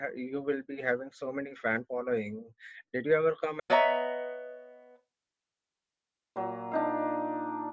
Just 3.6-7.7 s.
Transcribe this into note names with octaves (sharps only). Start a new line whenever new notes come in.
B3 B4 C#5 D#5 E5 A#5
A#2 F#3
D4 D#4 F5